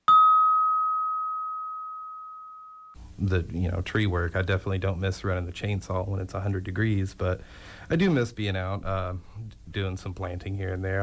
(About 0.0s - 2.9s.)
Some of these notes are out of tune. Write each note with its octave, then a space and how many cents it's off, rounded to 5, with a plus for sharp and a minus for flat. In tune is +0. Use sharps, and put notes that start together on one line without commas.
D#6 +30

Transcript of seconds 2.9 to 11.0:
the you know tree work. I definitely don't miss running the chainsaw when it's 100 degrees, but I do miss being out uh, doing some planting here and there.